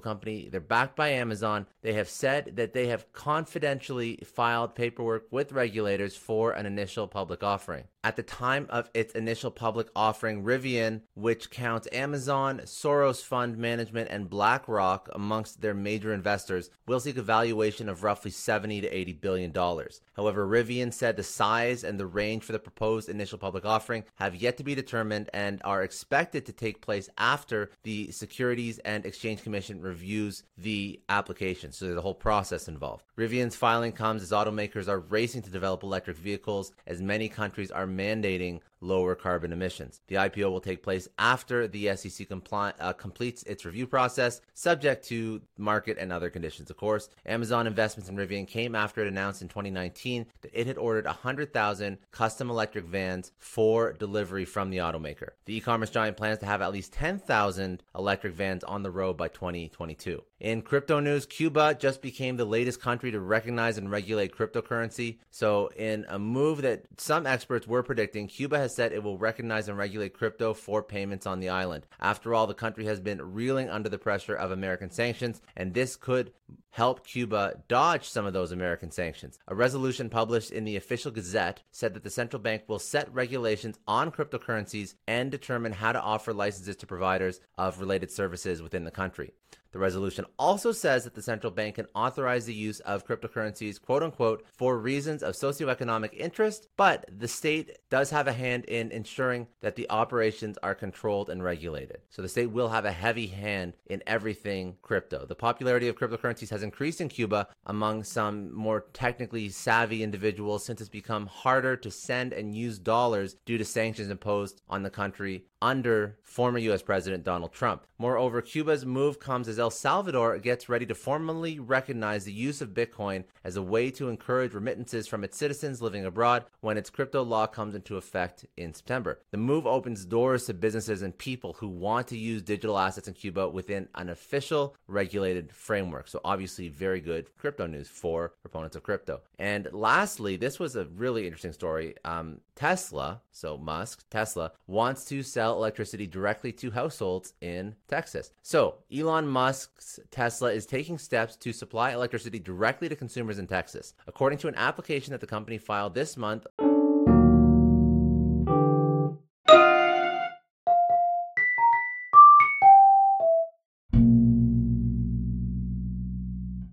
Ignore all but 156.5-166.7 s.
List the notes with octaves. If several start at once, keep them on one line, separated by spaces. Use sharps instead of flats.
C#4 D4 A4
D2 A#2 D#3 F#3 A#3
D3 E3 G4
F4 D#5 F5 F#5 D#6
F5
F5
B6
A#5
B6
D6
C#7
G5
E5
B1 A#2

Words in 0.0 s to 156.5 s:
company, they're backed by Amazon. They have said that they have confidentially filed paperwork with regulators for an initial public offering. At the time of its initial public offering, Rivian, which counts Amazon, Soros Fund Management, and BlackRock amongst their major investors, will seek a valuation of roughly 70 to 80 billion dollars. However, Rivian said the size and the range for the proposed initial public offering have yet to be determined and are expected to take place after the Securities and Exchange Commission reviews the application. So there's a whole process involved. Rivian's filing comes as automakers are racing to develop electric vehicles as many countries are mandating lower carbon emissions. The IPO will take place after the SEC compli- uh, completes its review process, subject to market and other conditions, of course. Amazon investments in Rivian came after it announced in 2019 that it had ordered 100,000 custom electric vans for delivery from the automaker. The e-commerce giant plans to have at least 10,000 electric vans on the road by 2022. In crypto news, Cuba just became the latest country to recognize and regulate cryptocurrency. So in a move that some experts were predicting, Cuba has said it will recognize and regulate crypto for payments on the island. After all, the country has been reeling under the pressure of American sanctions, and this could help Cuba dodge some of those American sanctions. A resolution published in the official Gazette said that the central bank will set regulations on cryptocurrencies and determine how to offer licenses to providers of related services within the country. The resolution also says that the central bank can authorize the use of cryptocurrencies, quote unquote, for reasons of socioeconomic interest, but the state does have a hand in ensuring that the operations are controlled and regulated. So the state will have a heavy hand in everything crypto. The popularity of cryptocurrencies has increased in Cuba among some more technically savvy individuals since it's become harder to send and use dollars due to sanctions imposed on the country under former US President Donald Trump. Moreover, Cuba's move comes as El Salvador gets ready to formally recognize the use of Bitcoin as a way to encourage remittances from its citizens living abroad when its crypto law comes into effect in September. The move opens doors to businesses and people who want to use digital assets in Cuba within an official regulated framework. So obviously very good crypto news for proponents of crypto. And lastly, this was a really interesting story. Um, Tesla, so Musk, Tesla wants to sell electricity directly to households in Texas. So Elon Musk's Tesla is taking steps to supply electricity directly to consumers in Texas. According to an application that the company filed this month